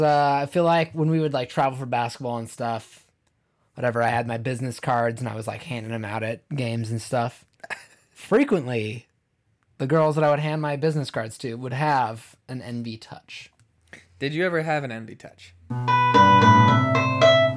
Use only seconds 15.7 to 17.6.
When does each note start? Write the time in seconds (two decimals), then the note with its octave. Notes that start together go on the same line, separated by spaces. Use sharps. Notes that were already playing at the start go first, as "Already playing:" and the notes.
Already playing: B2
15.88 B4
16.14 G2 B4
16.28 B2
16.41 A2 B4
16.54 B2
16.68 C3 E5
16.95 C5
17.21 E5